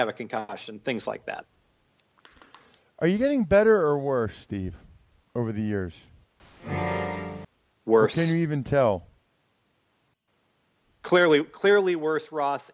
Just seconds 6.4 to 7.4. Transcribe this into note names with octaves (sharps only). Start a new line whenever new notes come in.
F#2 D3 F3 G3 A4 A#4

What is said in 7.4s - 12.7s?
Worse. Or can you even tell? Clearly clearly worse, Ross.